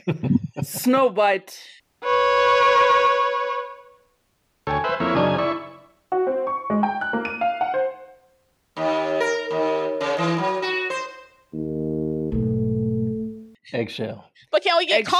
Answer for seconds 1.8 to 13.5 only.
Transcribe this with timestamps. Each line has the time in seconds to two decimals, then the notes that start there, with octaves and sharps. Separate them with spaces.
2.04 B4 C#5
4.67 D2 A4 C#5 G5 G#5
4.84 B4 C5 E5
5.00 F2 A#3 E4 C#5
5.15 F#2 C#3 D4 D#4 G#5
5.38 E4 D5 C#6
6.12 F#4
6.27 C4
6.47 C#6
6.70 G#3
6.83 G5
7.01 F#6
7.13 A#3
7.25 D#7
7.41 F5
7.61 F#5
7.74 C5
8.77 D#2
9.20 A#4
9.51 D#2
10.01 C#3
10.18 E3
10.38 F#3
10.62 F#4
10.90 C5
11.53 D#2
12.32 B1 G#2 A3